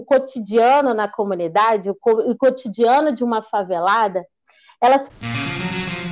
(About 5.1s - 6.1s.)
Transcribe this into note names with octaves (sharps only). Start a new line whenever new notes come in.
A#2
C#3
F3
F#3
F#3
F3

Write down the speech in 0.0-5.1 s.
cotidiano na comunidade, o, co o cotidiano de uma favelada, ela se